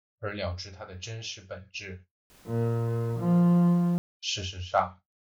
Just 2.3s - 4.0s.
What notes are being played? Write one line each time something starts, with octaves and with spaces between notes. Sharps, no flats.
A#2
F3